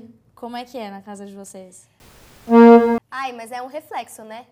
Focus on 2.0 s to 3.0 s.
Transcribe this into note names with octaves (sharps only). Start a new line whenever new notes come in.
A#3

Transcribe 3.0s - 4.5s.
Ai, mas é um reflexo, né?